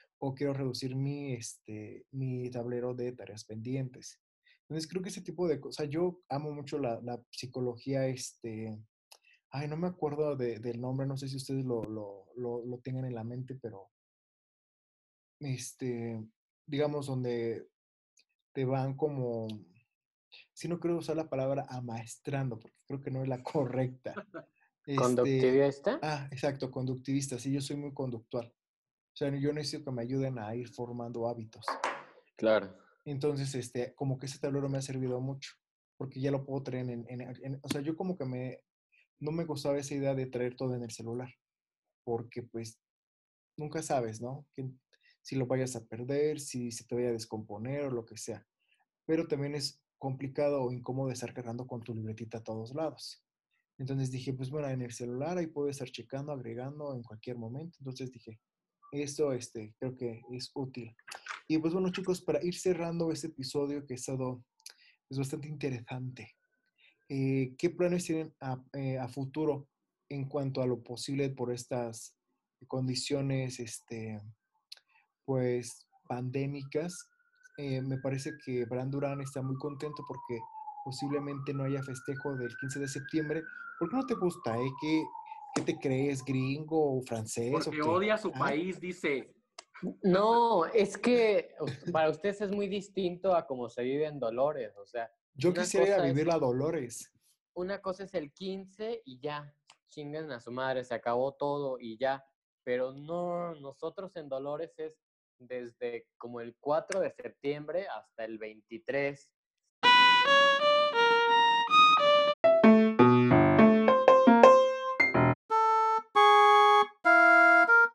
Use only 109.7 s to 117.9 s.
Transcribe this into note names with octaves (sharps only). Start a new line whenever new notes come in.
B4
C#5
D5
A#4
A#5
D#6
D5
E5
A3
B2
G1
A3
C5
C5
A#3
C5
C7
E1
A4
G#4 C#6
E4 F5
A#4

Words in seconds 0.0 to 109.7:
O quiero reducir mi, este, mi tablero de tareas pendientes. Entonces, creo que ese tipo de cosas, yo amo mucho la, la psicología, este, ay, no me acuerdo del nombre, no sé si ustedes lo, lo, lo, lo tengan en la mente, pero, este, digamos, donde te van como si no creo usar la palabra amaestrando, porque creo que no es la correcta. Este, ¿Conductivista? Ah, exacto, conductivista. Sí, yo soy muy conductual. O sea, yo necesito que me ayuden a ir formando hábitos. Claro. Entonces, este, como que ese tablero me ha servido mucho, porque ya lo puedo traer en, en, o sea, yo como que me, no me gustaba esa idea de traer todo en el celular, porque pues nunca sabes, ¿no? Que, si lo vayas a perder, si se te vaya a descomponer o lo que sea. Pero también es complicado o incómodo estar cargando con tu libretita a todos lados. Entonces dije, pues bueno, en el celular ahí puedo estar checando, agregando en cualquier momento. Entonces dije, esto este, creo que es útil. Y pues bueno, chicos, para ir cerrando este episodio que ha estado es bastante interesante, eh, ¿qué planes tienen a, eh, a, futuro en cuanto a lo posible por estas condiciones, este, pues, pandémicas eh, me parece que Bran Durán está muy contento porque posiblemente no haya festejo del 15 de septiembre. ¿Por qué no te gusta? Eh? ¿Qué, ¿Qué, te crees, gringo o francés? Porque odia su ah. país, dice. No, es que para ustedes es muy distinto a cómo se vive en Dolores, o sea. Yo quisiera vivir la Dolores. Una cosa es el 15 y ya, chingan a su madre, se acabó todo y ya. Pero no, nosotros en Dolores es desde como el 4 de septiembre hasta el 23.